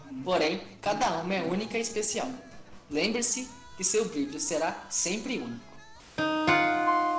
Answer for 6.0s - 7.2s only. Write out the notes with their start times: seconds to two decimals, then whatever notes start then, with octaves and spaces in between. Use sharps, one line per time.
6.18 D#4
6.47 F4 F#5
6.87 C6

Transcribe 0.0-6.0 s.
Porém, cada uma é única e especial. Lembre-se que seu brilho será sempre único.